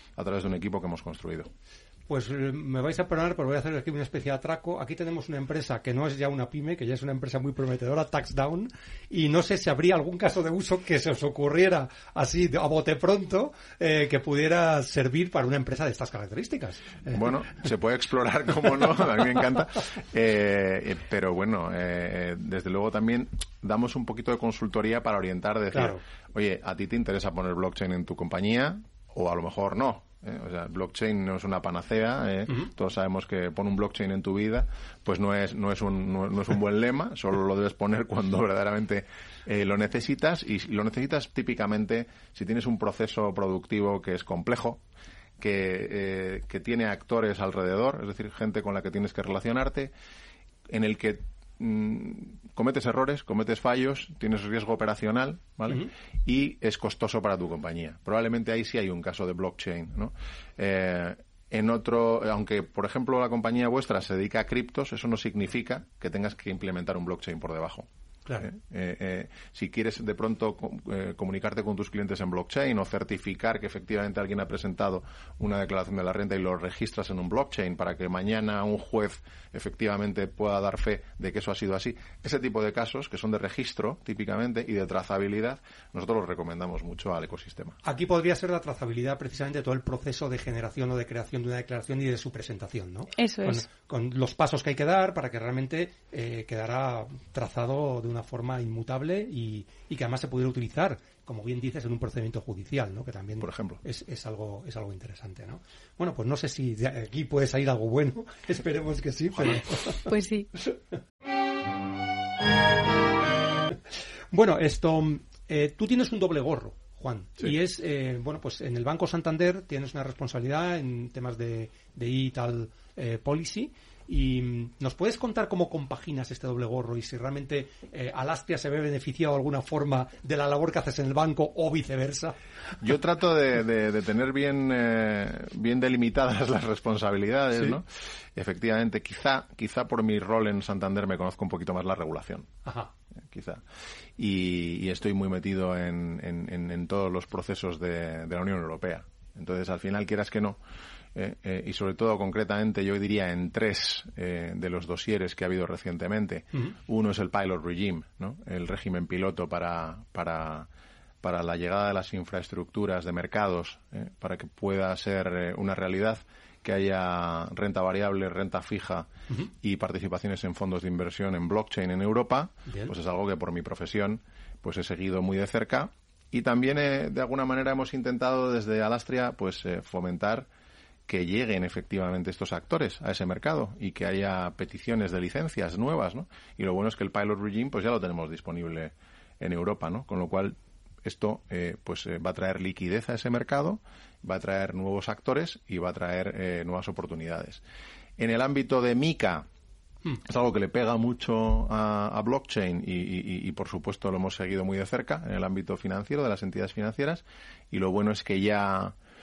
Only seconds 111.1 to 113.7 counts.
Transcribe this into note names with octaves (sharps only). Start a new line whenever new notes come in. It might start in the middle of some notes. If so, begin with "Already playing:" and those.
C#4 G4
G2
F#5
B1 G#2 D#3 G#3 A#4 G#6
D3 G#3 A#3 E4 G4 A#4
C3 D#3 D#4 D5 G6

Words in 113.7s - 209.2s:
bueno, esto, eh, tú tienes un doble gorro, Juan, Sí. y es, eh, bueno, pues en el Banco Santander tienes una responsabilidad en temas de, de e-tal eh, policy Y mm, nos puedes contar cómo compaginas este doble gorro y si realmente eh, Alastria se ve beneficiado de alguna forma de la labor que haces en el banco o viceversa. Yo trato de, de, tener bien, eh, bien delimitadas las responsabilidades, ¿no? Efectivamente, quizá, quizá por mi rol en Santander me conozco un poquito más la regulación. Ajá. Eh, quizá. Y, estoy muy metido en, en, todos los procesos de, de la Unión Europea. Entonces, al final, quieras que no, eh, eh, y sobre todo concretamente yo diría en tres eh, de los dosieres que ha habido recientemente. Uno es el pilot regime, ¿no? el régimen piloto para, para, para la llegada de las infraestructuras de mercados, para que pueda ser una realidad que haya renta variable, renta fija y participaciones en fondos de inversión en blockchain en Europa, pues es algo que por mi profesión pues he seguido muy de cerca y también de alguna manera hemos intentado desde Alastria pues fomentar que lleguen efectivamente estos actores a ese mercado y que haya peticiones de licencias nuevas, ¿no? Y lo bueno es que el pilot regime pues ya lo tenemos disponible en Europa, ¿no? Con lo cual esto eh, pues eh, va a traer liquidez a ese mercado, va a traer nuevos actores y va a traer eh, nuevas oportunidades. En el ámbito de MICA, hmm. es algo que le pega mucho a, blockchain y, y, por supuesto lo hemos seguido muy de cerca en el ámbito financiero de las entidades financieras y lo bueno es que ya